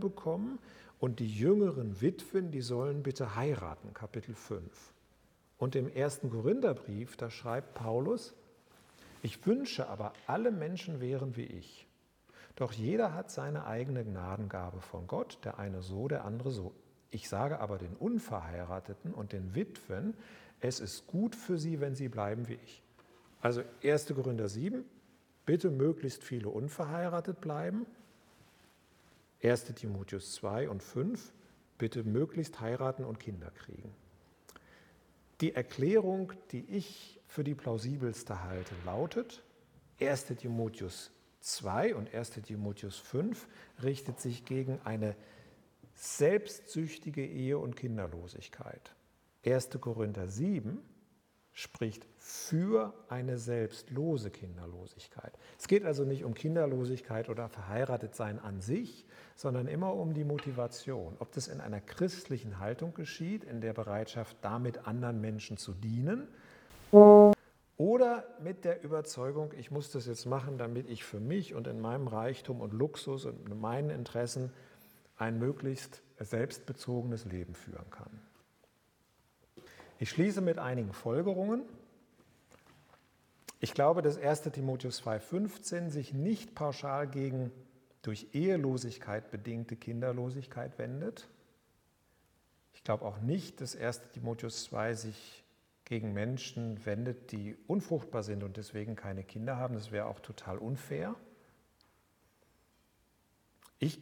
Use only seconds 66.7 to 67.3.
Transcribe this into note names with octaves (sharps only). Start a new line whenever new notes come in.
G#3